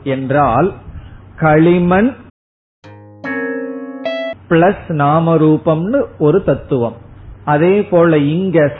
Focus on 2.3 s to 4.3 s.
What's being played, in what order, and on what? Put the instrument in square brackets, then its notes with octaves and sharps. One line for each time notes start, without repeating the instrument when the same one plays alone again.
[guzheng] G#2
[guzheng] F3 A#3 [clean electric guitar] C4 C#4
[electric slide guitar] E5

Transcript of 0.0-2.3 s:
என்றால் களிமண்